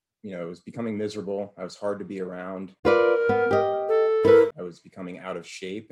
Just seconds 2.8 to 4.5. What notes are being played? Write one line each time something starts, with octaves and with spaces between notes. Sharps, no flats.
F4 A#4 B4 D5
B3
G4 D#5
A4
E4 A#4 B4